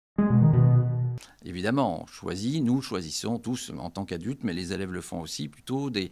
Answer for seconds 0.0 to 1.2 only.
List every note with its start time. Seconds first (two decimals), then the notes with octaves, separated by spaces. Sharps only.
0.18 G#3
0.30 B2
0.42 D#3
0.53 B2